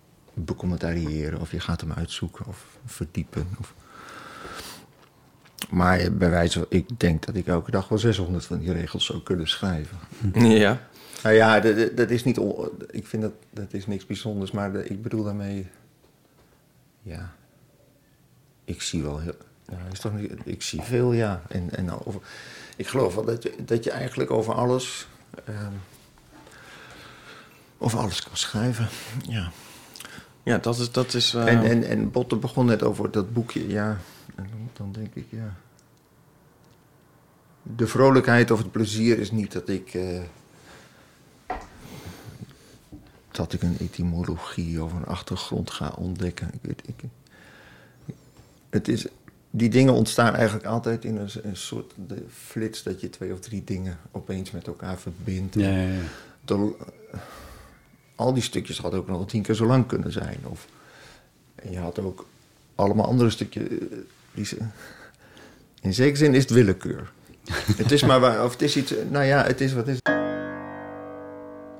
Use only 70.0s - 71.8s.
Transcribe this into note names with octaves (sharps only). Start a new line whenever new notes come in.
G1 D#5 G#6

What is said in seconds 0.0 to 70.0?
becommentariëren of je gaat hem uitzoeken of verdiepen. Of... Maar bij wijze van, ik denk dat ik elke dag wel 600 van die regels zou kunnen schrijven. ja. Nou ja, dat, dat- dat is niet. on- Ik vind dat dat is niks bijzonders, maar de- ik bedoel daarmee. Ja. Ik zie wel heel. Ja, is toch niet, ik zie veel, ja. En, en over, ik geloof wel dat je, dat je eigenlijk over alles. ehm, over alles kan schrijven. Ja. Ja, dat is... Dat is eh, En, en, en Botte begon net over dat boekje, ja. En dan, dan denk ik, ja. De vrolijkheid of het plezier is niet dat ik. eh, dat ik een etymologie of een achtergrond ga ontdekken. Ik weet, ik, het is, die dingen ontstaan eigenlijk altijd in een, een soort de flits dat je twee of drie dingen opeens met elkaar verbindt. Ja, ja, ja. De- al die stukjes hadden ook nog tien keer zo lang kunnen zijn. Of, en je had ook allemaal andere stukjes. eh, die ze- in zekere zin is het willekeur. het is maar waar, of het is iets, eh, nou ja, het is, wat is